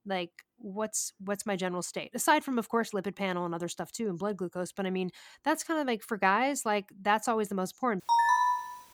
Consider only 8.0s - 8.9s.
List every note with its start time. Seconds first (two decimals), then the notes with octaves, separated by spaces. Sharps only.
8.09 A#5
8.19 A6
8.29 B5